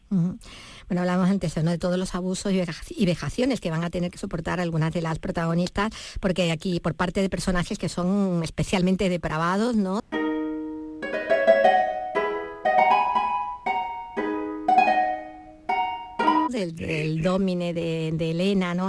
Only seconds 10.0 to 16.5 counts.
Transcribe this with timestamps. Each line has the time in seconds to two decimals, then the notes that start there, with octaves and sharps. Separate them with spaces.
10.12 D#4 A#4
11.02 C#5
11.13 B4 D#5
11.30 C#5 E5
11.47 C#5 E5
11.64 D#5 F#5
12.15 E4 G#4 B4
12.65 D#5 F#5
12.78 F#5 A#5
12.90 G#5 B5
13.15 G#5 B5
13.66 F#5 A#5
14.17 D#4 G#4 B4
14.68 F#5
14.78 G#5
14.87 D#5 F#5
15.69 F#5 A#5
16.19 A#4 A#5
16.23 D#4 B5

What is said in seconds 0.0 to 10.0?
Bueno, hablamos antes ¿no? de todos los abusos y vejaciones que van a tener que soportar algunas de las protagonistas, porque aquí por parte de personajes que son especialmente depravados, ¿no?